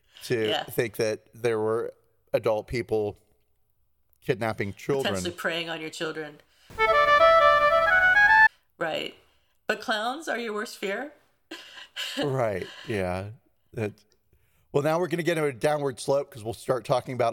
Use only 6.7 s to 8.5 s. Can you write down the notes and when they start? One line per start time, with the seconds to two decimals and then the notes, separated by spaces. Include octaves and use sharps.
6.79 A4
6.88 E5
6.93 D5
7.07 D5
7.20 E5
7.41 D5
7.60 D5
7.71 E5
7.81 E5
7.87 G#5
7.90 F#5
8.01 F#5
8.15 G#5
8.28 A5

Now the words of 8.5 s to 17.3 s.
Right. But clowns are your worst fear? right? Yeah. That. Well, now we're going to get into a downward slope because we'll start talking about